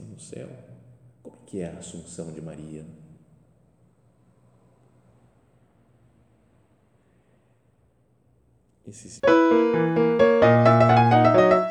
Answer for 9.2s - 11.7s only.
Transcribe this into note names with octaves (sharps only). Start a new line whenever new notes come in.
C#5
E4 B4
A#3
E3
A#3
A#3 C#5
A#2 D#5
A#2 E5
E5
A#2 F#5
G#5
D#4 F#5
E5
F#3 D#5
E5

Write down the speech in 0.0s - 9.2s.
no céu. Como é que é a Assunção de Maria? Esses